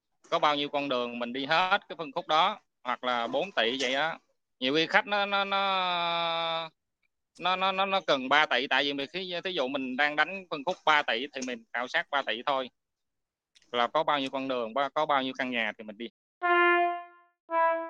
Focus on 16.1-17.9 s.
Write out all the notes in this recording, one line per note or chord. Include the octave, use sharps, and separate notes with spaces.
F4
E4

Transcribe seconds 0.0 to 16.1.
có bao nhiêu con đường mình đi hết cái phân khúc đó hoặc là 4 tỷ vậy á. Nhiều khi khách nó nó nó nó nó nó, nó cần 3 tỷ tại vì mình khi ví dụ mình đang đánh phân khúc 3 tỷ thì mình khảo sát 3 tỷ thôi. Là có bao nhiêu con đường ba- có bao nhiêu căn nhà thì mình đi